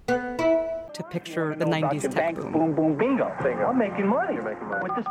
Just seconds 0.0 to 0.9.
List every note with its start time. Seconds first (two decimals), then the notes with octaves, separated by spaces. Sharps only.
0.08 B3
0.39 E4